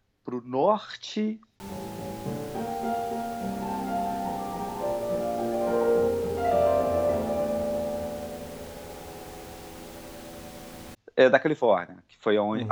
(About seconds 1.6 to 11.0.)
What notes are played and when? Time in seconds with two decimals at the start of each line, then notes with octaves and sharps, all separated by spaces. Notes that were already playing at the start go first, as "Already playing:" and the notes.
Already playing: G2 A5
1.69 A1
1.98 A1
2.26 D3
2.54 A#3 G5
2.83 A#3 F5
3.11 A#3
3.40 C2
3.62 A5
3.68 C4 G5
3.86 F5
3.96 C4 A5
4.06 G5
4.25 A#1 A#5
4.38 D6
4.52 A#1 A#5
4.60 G5
4.68 A5
4.77 C5
4.81 A#2 D5
5.00 D5
5.09 A#1
5.19 F5
5.38 A#2 G5
5.52 D5
5.61 C5
5.66 A#1 A#4
5.73 C5
5.81 A#4
5.95 F1
6.23 F1
6.37 F5
6.44 E5
6.51 F1 D5
6.66 C5
6.80 E2 D5
6.94 D5
7.08 D2 E5
7.27 D5
7.36 D2
7.46 D5
7.64 D5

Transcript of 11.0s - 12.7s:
eh, da Califórnia, que foi onde, Uhum.